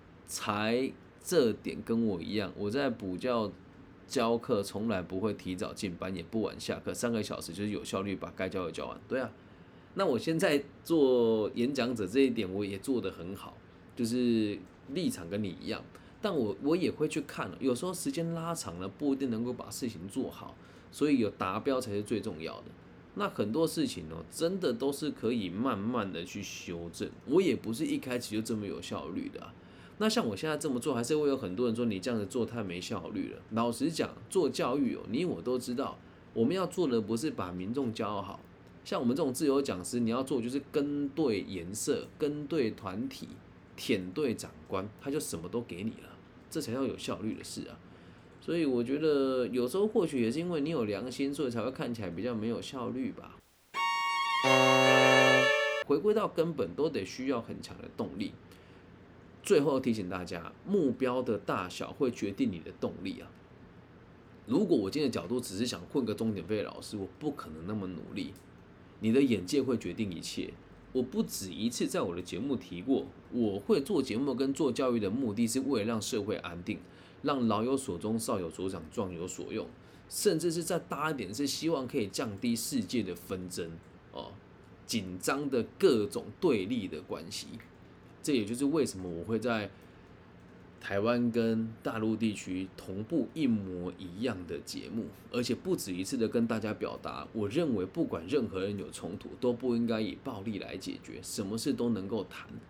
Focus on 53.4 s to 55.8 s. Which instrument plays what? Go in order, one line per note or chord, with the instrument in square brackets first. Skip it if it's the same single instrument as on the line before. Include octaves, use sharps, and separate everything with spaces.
[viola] A#5 C#6
[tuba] C3 [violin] C#5
[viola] A4 D5